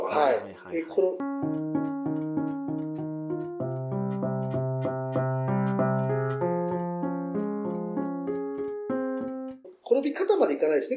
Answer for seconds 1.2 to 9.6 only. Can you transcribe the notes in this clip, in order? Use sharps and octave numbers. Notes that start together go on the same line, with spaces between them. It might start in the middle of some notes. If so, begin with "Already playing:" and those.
Already playing: C#4
D#3
C#4
D#3
C#4
D#3
D#3
F4
C3
G3
C3
C3
C3
C3
G3
C3
G#4
F3
F3
C#4
G#3
F3
C#4
G#4
G#4
C4
C4